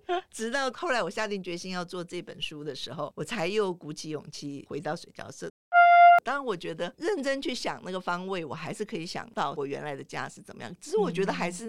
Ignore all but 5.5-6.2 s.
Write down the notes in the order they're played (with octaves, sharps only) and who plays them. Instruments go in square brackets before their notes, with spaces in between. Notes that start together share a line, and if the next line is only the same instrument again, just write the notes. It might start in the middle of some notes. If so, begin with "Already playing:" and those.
[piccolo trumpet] F5